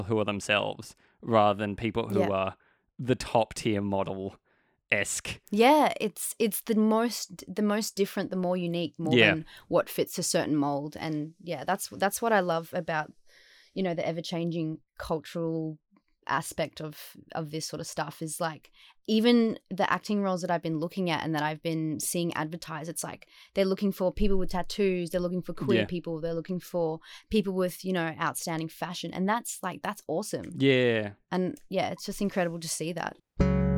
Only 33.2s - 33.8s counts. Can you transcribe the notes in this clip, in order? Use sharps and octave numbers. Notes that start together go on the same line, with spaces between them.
C#2 C#3 F#3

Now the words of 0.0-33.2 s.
who are themselves rather than people who Yeah. are the top tier model esque. Yeah, it's it's the most the most different, the more unique, more Yeah. than what fits a certain mold. And yeah, that's that's what I love about you know the ever changing cultural aspect of of this sort of stuff is like even the acting roles that I've been looking at and that I've been seeing advertised, it's like they're looking for people with tattoos, they're looking for queer Yeah. people, they're looking for people with, you know, outstanding fashion. And that's like that's awesome. Yeah. And yeah, it's just incredible to see that.